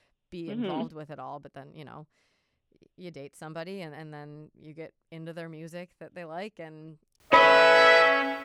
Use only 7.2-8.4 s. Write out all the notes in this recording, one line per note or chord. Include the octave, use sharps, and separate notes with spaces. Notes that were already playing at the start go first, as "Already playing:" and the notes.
E3 C#4 A4 B4 C#5 E5 B5